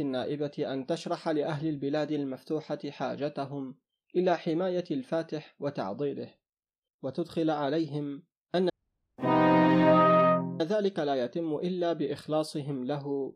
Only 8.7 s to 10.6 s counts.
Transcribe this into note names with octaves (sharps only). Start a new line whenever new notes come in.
C3 F3 B3 D#4
D#5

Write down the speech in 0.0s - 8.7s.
النائبة أن تشرح لأهل البلاد المفتوحة حاجتهم إلى حماية الفاتح وتعضيده وتدخل عليهم أن